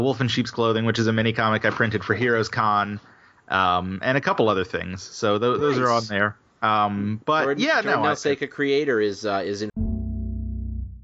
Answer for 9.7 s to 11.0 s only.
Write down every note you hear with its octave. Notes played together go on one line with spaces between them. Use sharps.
B1 F#2 A3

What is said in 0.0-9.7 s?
Wolf in Sheep's Clothing, which is a mini comic I printed for Heroes Con, um, and a couple other things. So th- those are on there. Um, but Jordan, yeah, Jordan no, I- creator is uh, is in